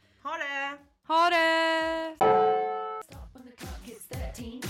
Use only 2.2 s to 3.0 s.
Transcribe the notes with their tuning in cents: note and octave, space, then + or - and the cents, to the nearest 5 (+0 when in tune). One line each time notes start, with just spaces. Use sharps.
A4 -15 C5 +30 F#5 +0